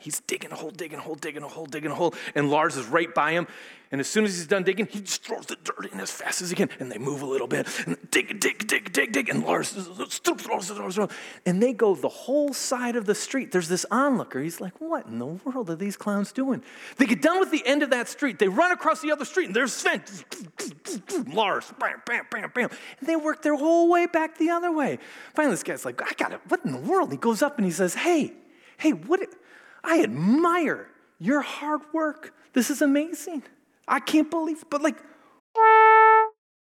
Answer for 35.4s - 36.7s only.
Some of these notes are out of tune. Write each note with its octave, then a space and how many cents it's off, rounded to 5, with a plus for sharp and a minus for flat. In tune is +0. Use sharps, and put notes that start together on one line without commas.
A4 +5